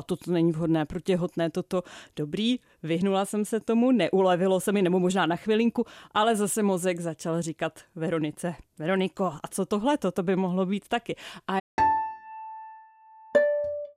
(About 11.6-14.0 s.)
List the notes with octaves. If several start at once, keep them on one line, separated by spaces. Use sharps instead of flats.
A5
D5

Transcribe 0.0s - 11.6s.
toto není vhodné pro těhotné, toto. Dobrý, vyhnula jsem se tomu, neulevilo se mi, nebo možná na chvilinku, ale zase mozek začal říkat Veronice, Veroniko, a co tohle, to by mohlo být taky. A